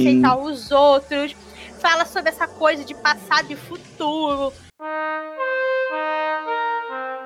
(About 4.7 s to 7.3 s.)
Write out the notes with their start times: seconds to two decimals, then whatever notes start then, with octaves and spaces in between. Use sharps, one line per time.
4.81 D#4
5.39 C5
5.91 D#4
6.47 A#4
6.90 C4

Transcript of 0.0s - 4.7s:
aceitar os outros. Fala sobre essa coisa de passado e futuro.